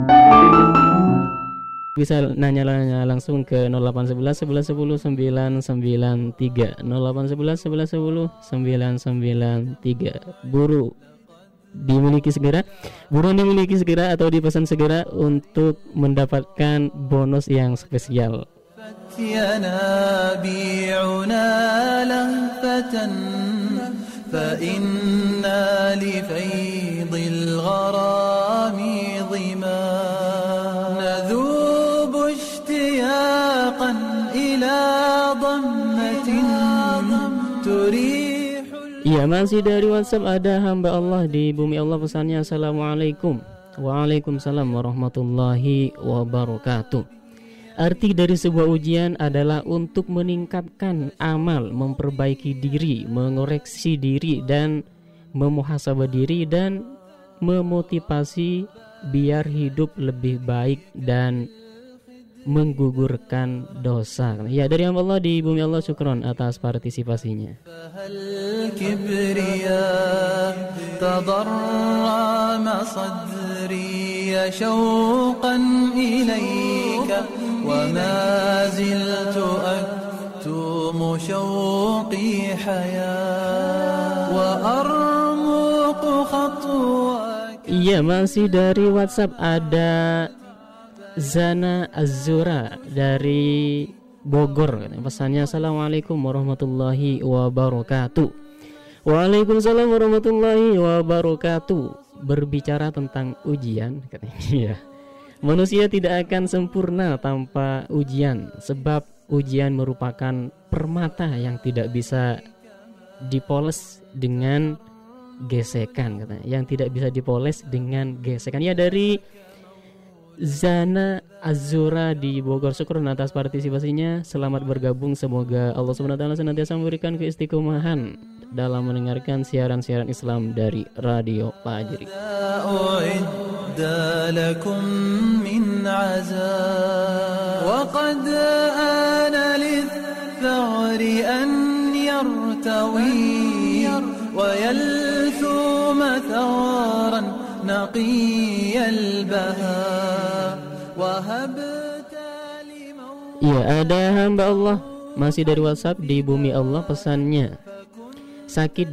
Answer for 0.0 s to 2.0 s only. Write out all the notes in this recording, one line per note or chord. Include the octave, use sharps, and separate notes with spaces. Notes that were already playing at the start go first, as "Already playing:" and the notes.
Already playing: C3
D4 F#5
A3
D6
E3
E6
E3
C4 E6
F#3
C3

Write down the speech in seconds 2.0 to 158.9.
bisa nanya-nanya langsung ke 0811 11 10 993 0811 11 10 993 buru dimiliki segera buruan dimiliki segera atau dipesan segera untuk mendapatkan bonus yang spesial ينابيعنا لهفة فإنا لفيض الغرام ظما نذوب اشتياقا إلى ضمة تريح Iya masih dari WhatsApp ada hamba Allah di bumi Allah pesannya Assalamualaikum Waalaikumsalam warahmatullahi wabarakatuh Arti dari sebuah ujian adalah untuk meningkatkan amal, memperbaiki diri, mengoreksi diri dan memuhasabah diri dan memotivasi biar hidup lebih baik dan menggugurkan dosa. Ya dari hamba Allah di bumi Allah syukron atas partisipasinya. الكبرياء تضرم صدري شوقا إليك وما زلت أكتم شوقي حياة وأرمق خطوك Iya masih dari WhatsApp ada Zana Azura dari Bogor pesannya Assalamualaikum warahmatullahi wabarakatuh Waalaikumsalam warahmatullahi wabarakatuh berbicara tentang ujian katanya ya manusia tidak akan sempurna tanpa ujian sebab ujian merupakan permata yang tidak bisa dipoles dengan gesekan katanya. Yang tidak bisa dipoles dengan gesekan. Ya dari Zana Azura di Bogor. Syukur atas partisipasinya. Selamat bergabung. Semoga Allah taala senantiasa memberikan keistiqomahan dalam mendengarkan siaran-siaran Islam dari Radio Fajri. أعد لكم من عزاء وقد آن للثغر أن يرتوي ويلثوم ثغرا نقي البهاء وهبت لموت Ya ada hamba Allah masih dari WhatsApp di bumi Allah pesannya sakit